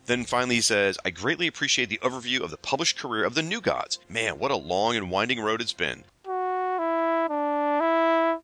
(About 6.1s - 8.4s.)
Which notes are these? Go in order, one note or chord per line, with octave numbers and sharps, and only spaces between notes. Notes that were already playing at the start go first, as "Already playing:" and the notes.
F#4
E4
D4
E4